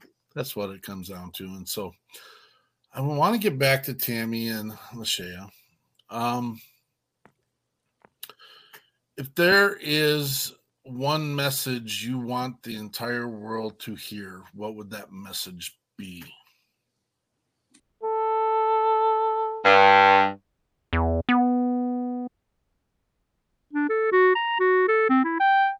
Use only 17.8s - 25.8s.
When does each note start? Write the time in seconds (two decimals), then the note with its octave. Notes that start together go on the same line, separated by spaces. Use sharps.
18.03 A4
19.65 G2
20.93 E2
21.29 B3
23.73 D4
23.89 A4
24.12 F#4
24.35 A#5
24.60 F#4
24.88 A4
25.10 C4
25.24 E4
25.40 G5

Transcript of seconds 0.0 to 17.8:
that's what it comes down to. And so i want to get back to tammy and lashaya um, if there is one message you want the entire world to hear what would that message be?